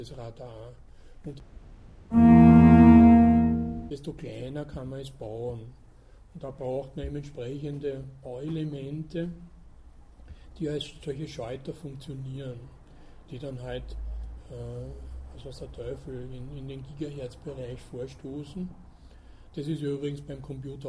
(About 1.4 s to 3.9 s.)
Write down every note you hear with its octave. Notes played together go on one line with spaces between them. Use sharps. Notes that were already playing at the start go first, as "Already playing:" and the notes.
E2 A#3